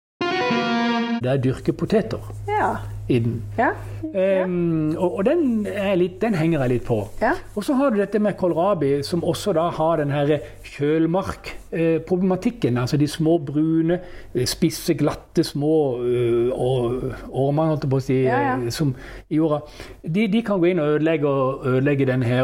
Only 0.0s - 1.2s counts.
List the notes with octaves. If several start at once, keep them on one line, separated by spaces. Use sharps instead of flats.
F4
F#4
B4
A#3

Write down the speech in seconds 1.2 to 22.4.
Det er å dyrke poteter Ja. I den. Ja. Ehm, og og den, litt, den henger jeg litt på. Ja. Og så har du dette med kålrabi, som også da har den her kjølmarkproblematikken. Altså de små brune, eh, spisse, glatte, små å si, Ja, ja. eh, som i jorda. De, de kan gå inn og ødelegge, og ødelegge den her.